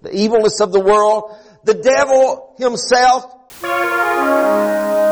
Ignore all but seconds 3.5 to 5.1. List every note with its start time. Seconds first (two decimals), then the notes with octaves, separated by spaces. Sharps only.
3.63 F4 C#5
3.84 A#4
3.90 F4
4.03 G#4
4.16 C#4
4.23 D#4
4.43 G#3
4.70 G#3
4.95 G#3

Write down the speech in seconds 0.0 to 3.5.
The evilness of the world, the devil himself,